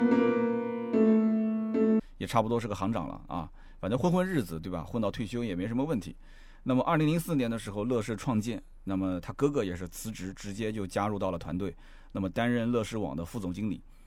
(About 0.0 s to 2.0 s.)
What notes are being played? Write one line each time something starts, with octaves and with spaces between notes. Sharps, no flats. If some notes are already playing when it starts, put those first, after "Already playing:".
Already playing: A#3 B3
A#3
A3
A3